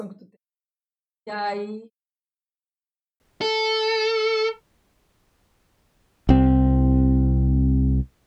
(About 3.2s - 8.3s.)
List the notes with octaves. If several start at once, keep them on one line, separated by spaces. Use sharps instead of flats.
A4
C2 C4